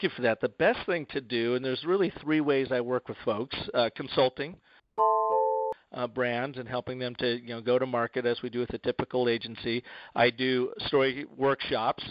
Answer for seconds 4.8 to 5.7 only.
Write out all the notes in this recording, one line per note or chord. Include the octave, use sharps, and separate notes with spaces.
A4 E5 A5 C6
A4 C5 A5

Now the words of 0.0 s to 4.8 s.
you for that. The best thing to do, and there's really three ways I work with folks: uh, consulting